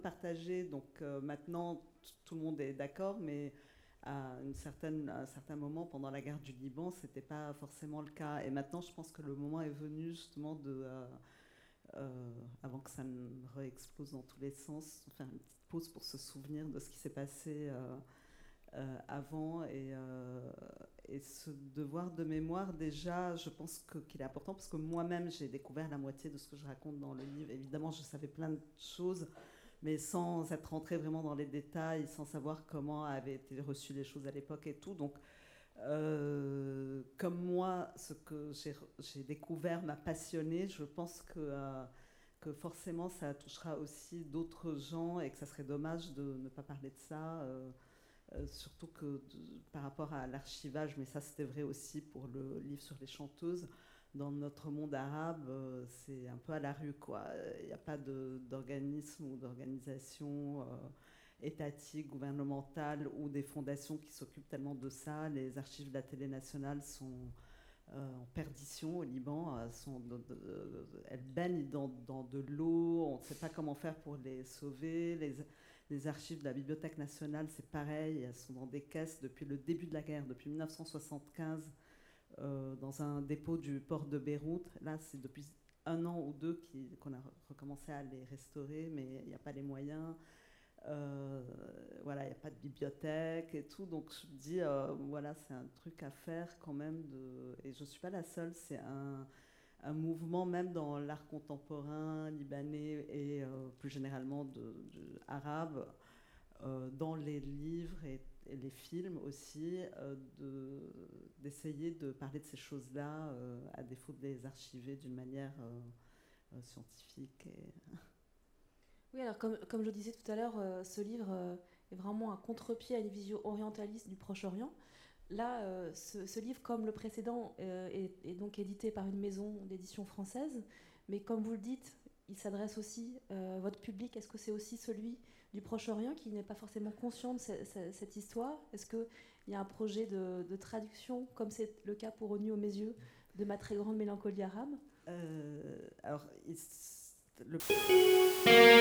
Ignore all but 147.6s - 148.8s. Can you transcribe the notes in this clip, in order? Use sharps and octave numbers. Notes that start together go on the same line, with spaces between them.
G#4
F#4
A#3